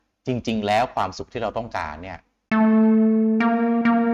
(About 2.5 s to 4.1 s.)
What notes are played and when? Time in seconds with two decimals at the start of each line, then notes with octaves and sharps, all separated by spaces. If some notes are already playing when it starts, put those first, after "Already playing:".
2.51 A3
3.40 A#3
3.85 A#3